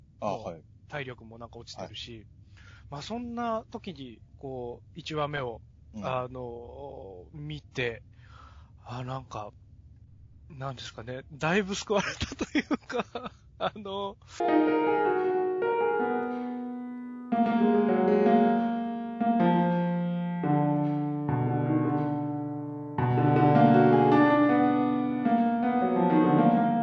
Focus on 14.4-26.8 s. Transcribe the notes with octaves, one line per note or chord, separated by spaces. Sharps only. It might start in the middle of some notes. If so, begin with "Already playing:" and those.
Already playing: F4 G#4 A#4
D#4
A#4
G#4
F#4
F#4
A#4
G#4
B3
A#3
A#3
G#3
G#3
F#3
G#3
A#3
A#3
F3
D3
B2
D3
D#3
D3
B2
D3
D3
A#3
F#4
G#4
D4
D4
B3
A#3
B3
F#3
F3
D#3
D3
A#3
A#3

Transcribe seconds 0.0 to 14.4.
あ、はい。体力もなんか落ちてるし、まあそんな時に、こう、1話目を、うん。あの、見て、あ、なんか、なんですかね、だいぶ救われたというか、あの、